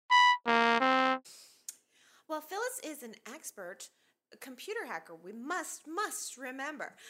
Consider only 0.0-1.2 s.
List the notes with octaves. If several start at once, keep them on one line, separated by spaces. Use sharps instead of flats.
B5
A#3
C4